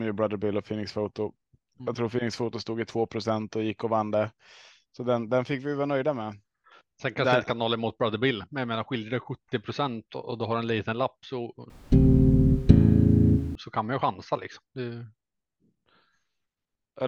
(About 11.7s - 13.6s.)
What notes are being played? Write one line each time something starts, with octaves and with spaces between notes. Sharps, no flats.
D1 A1 C3
E2 A2 C#3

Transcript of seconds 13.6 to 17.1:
så kan man ju chansa liksom. Det... Ja,